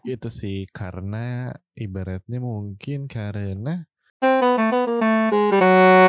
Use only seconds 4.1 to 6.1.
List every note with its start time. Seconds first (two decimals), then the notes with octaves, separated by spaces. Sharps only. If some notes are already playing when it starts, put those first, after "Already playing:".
4.22 C4
4.42 B3
4.58 A3
4.72 B3
4.87 A#3
5.01 A3
5.32 G#3
5.52 G3
5.61 F#3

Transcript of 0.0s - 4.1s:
itu sih karena ibaratnya mungkin karena